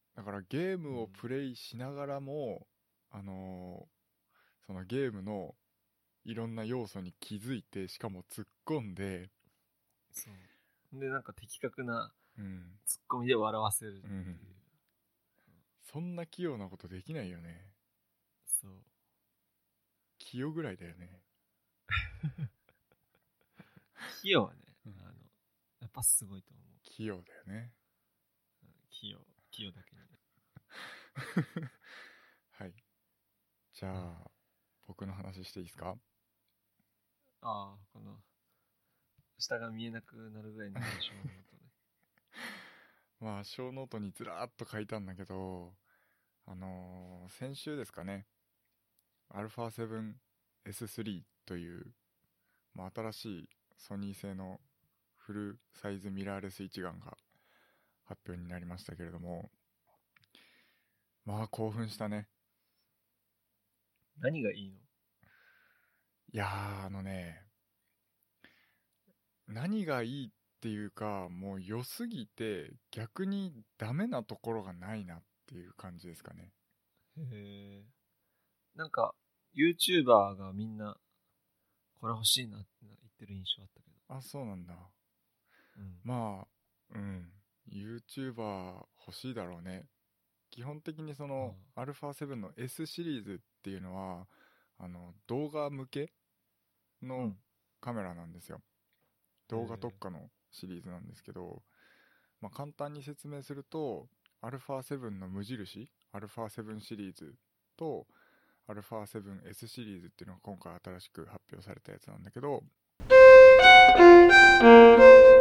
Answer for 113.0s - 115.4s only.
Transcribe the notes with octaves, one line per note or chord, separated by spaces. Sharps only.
C5
F#5
F4
G5
A#3
C5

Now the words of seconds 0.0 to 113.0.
だからゲームをプレイしながらも、あのーそのゲームのいろんな要素に気づいてしかも突っ込んで、そう。で、なんか的確なうん、ツッコミで笑わせるっていう。うんそんな器用なことできないよねそう。器用ぐらいだよね器用はね、うんあの、やっぱすごいと思う。器用だよねうん器用、器用だけにね。はいじゃあ僕の話していいですか？ああ、この、下が見えなくなるぐらいの印象のもとね。まあ小ノートにずらーっと書いたんだけどあのー先週ですかね。α7S3 という、まあ、新しいソニー製のフルサイズミラーレス一眼が発表になりましたけれどもまあ興奮したね。何がいいの？いやーあのね何がいいっていうかもう良すぎて逆にダメなところがないなっていう感じですかねへえ。なんか、YouTuber がみんな、これ欲しいなって言ってる印象あったけど。あそうなんだうん。まあうん YouTuber 欲しいだろうね 基本的にその α7 の S シリーズっていうのは あの動画向けのうんカメラなんですよ、動画特化のシリーズなんですけど、まあ、簡単に説明すると α7 の無印 α7 シリーズ と α7S シリーズっていうのが今回新しく発表されたやつなんだけど